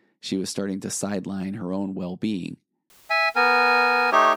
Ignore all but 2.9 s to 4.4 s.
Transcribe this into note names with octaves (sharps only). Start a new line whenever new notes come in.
E5 G#5
B3 A#4 G#5
A3 D#4 G4 C#5